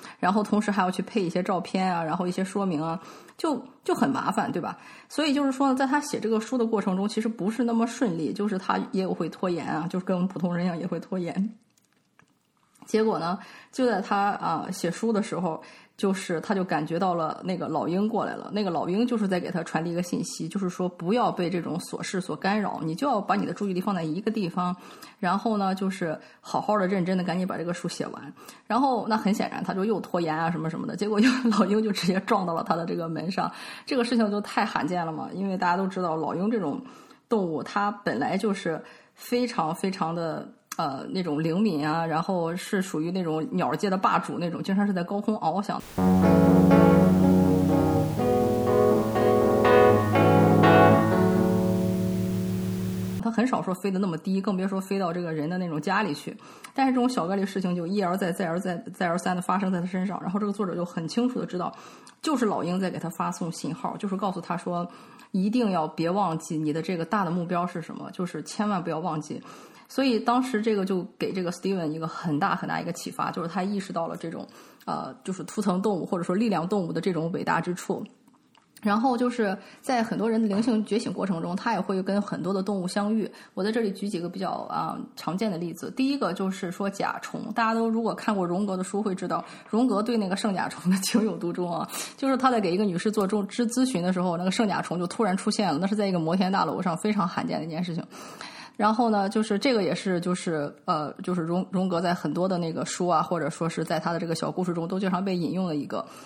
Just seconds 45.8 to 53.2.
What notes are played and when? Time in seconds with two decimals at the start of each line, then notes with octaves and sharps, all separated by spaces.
45.98 F#2
46.22 E3 A3 C#4
46.47 F#2
46.71 E3 A3 C#4
46.95 F#2
47.19 D#3 F#3 C#4
47.44 F#2
47.69 D#3 F#3 C#4
47.93 A2
48.18 G#3 B3 F#4
48.42 A2
48.67 G#3 B3 F#4
48.92 A2
49.15 G#3 B3 F#4
49.41 A2
49.64 G#3 B3 F#4
49.89 G#2
50.13 E3 A3 C#4 F#4
50.38 G#2
50.63 E3 A3 C#4 F#4
50.87 A2
51.11 F#3 A3
51.36 A2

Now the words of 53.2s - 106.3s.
他很少说飞得那么低，更别说飞到这个人的那种家里去。但是这种小概率事情就一而再、再而再、再而三的发生在他身上。然后这个作者就很清楚的知道，就是老鹰在给他发送信号，就是告诉他说，一定要别忘记你的这个大的目标是什么，就是千万不要忘记。所以当时这个就给这个 Steven 一个很大很大一个启发，就是他意识到了这种 呃，就是图腾动物或者说力量动物的这种伟大之处。然后就是在很多人的灵性觉醒过程中，他也会跟很多的动物相遇。我在这里举几个比较啊常见的例子。第一个就是说甲虫，大家都如果看过荣格的书会知道，荣格对那个圣甲虫的 情有独钟啊。就是他在给一个女士做中咨咨询的时候，那个圣甲虫就突然出现了，那是在一个摩天大楼上非常罕见的一件事情。然后呢，就是这个也是，就是呃，就是荣荣格在很多的那个书啊，或者说是在他的这个小故事中，都经常被引用的一个。